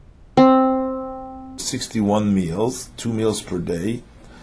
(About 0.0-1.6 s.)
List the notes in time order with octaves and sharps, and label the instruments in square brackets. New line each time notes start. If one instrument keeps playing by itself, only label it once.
[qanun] C4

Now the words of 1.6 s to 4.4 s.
sixty-one meals, two meals per day.